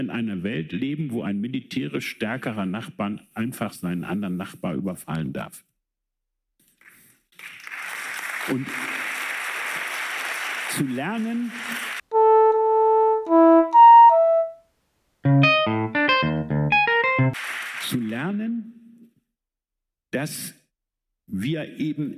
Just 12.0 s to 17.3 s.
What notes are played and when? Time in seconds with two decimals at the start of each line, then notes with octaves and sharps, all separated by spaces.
12.14 A4
12.53 A4
13.29 E4
13.75 A#5
14.11 E5
15.25 C#3
15.43 D#5
15.67 A2
15.95 D4
16.09 C5
16.23 D#2
16.50 D2
16.72 G#5
16.87 A#4
17.04 C5
17.19 C3